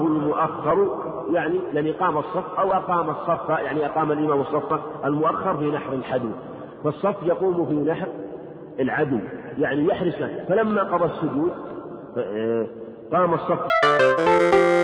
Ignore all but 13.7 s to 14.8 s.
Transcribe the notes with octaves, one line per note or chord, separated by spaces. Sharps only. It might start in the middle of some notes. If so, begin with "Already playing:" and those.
Already playing: E5 F5
D3 D5
C3 C5
E3
F3 A4
F3
F3 G4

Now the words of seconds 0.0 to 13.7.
المؤخر يعني الذي قام الصف أو أقام الصف يعني أقام الإمام الصف المؤخر في نحر الحدود فالصف يقوم في نحر العدو يعني يحرس فلما قضى السجود آه، قام الصف